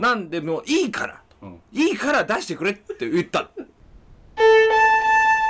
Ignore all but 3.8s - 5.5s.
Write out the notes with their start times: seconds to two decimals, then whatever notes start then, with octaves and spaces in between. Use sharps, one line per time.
4.38 A4
4.73 A5
5.04 A5